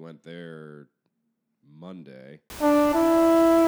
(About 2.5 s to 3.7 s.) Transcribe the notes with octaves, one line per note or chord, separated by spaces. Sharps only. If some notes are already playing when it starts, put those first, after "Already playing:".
D4
E4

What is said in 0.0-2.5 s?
went there Monday.